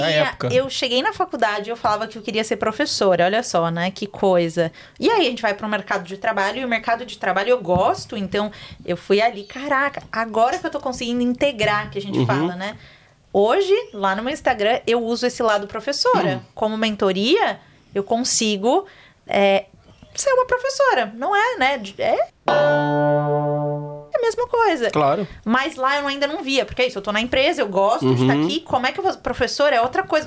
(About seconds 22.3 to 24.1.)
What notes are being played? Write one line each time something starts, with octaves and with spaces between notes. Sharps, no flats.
D3 D4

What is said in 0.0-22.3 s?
na época. Eu cheguei na faculdade e eu falava que eu queria ser professora. Olha só, né? Que coisa. E aí a gente vai para o mercado de trabalho e o mercado de trabalho eu gosto, então eu fui ali, caraca, agora que eu tô conseguindo integrar, que a gente Uhum. fala, né? Hoje, lá no meu Instagram, eu uso esse lado professora. Uhum. Como mentoria, eu consigo é, ser uma professora. Não é, né? É